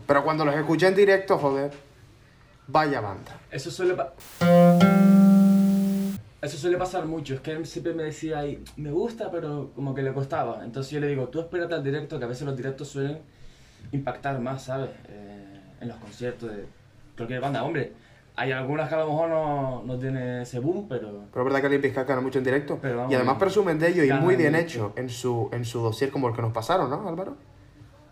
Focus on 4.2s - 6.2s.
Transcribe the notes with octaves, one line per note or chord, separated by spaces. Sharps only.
F3
G3